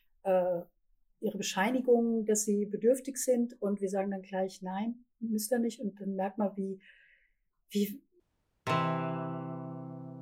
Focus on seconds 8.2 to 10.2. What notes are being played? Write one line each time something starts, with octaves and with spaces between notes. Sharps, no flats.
C3 E3